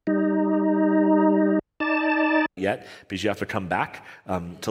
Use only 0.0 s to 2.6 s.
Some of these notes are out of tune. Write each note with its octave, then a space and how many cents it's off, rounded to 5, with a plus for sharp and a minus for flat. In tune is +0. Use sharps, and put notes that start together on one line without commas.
G3 +5 D#4 +0
D#4 +5 D5 +0 A5 +0